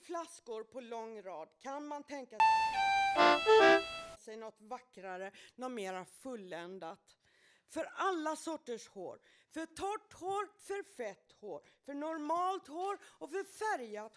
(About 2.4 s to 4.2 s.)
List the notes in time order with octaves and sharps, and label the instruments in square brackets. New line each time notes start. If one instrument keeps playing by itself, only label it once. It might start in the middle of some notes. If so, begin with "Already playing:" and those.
Already playing: [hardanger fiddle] A5
G5
[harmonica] D4 F4 [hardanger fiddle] E5
[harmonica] A4
E4 G4